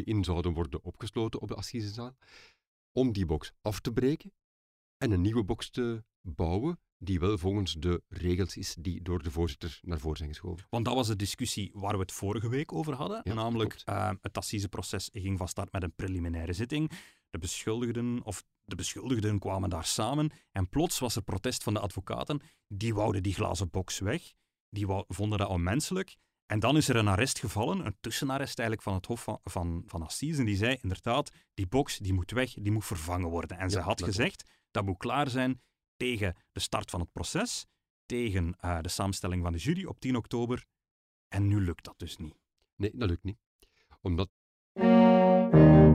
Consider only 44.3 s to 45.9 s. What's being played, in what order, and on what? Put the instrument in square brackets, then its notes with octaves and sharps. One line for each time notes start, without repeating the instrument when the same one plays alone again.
[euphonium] F#3 [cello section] A#3
[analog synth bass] D#2 [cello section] C3 D#4 [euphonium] G3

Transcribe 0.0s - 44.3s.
in zouden worden opgesloten op de assisezaal, om die box af te breken en een nieuwe box te bouwen die wel volgens de regels is die door de voorzitter naar voren zijn geschoven. Want dat was de discussie waar we het vorige week over hadden. Ja, namelijk, uh, het assiseproces ging van start met een preliminaire zitting. De beschuldigden, of de beschuldigden kwamen daar samen en plots was er protest van de advocaten. Die wouden die glazen box weg. Die vonden dat onmenselijk. En dan is er een arrest gevallen, een tussenarrest eigenlijk van het Hof van, van, van Assise. En die zei inderdaad, die box die moet weg, die moet vervangen worden. En ja, ze had gezegd, dat moet klaar zijn tegen de start van het proces, tegen uh, de samenstelling van de jury op 10 oktober. En nu lukt dat dus niet. Nee, dat lukt niet. Omdat